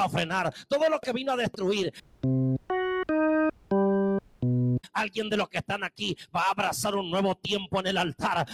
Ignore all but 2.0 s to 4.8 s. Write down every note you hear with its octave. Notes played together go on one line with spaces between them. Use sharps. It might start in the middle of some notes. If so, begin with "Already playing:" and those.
C3
F#4
D#4
G3
B2